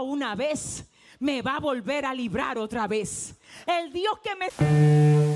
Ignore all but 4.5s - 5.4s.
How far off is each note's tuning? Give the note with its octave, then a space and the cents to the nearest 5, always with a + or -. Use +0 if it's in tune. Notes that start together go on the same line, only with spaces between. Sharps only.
D3 +35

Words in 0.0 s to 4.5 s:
una vez, me va a volver a librar otra vez. El Dios que me